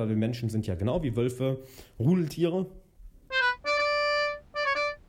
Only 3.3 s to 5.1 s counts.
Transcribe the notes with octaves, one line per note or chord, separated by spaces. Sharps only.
C5
B4
D5
D5
D5
C#5
D5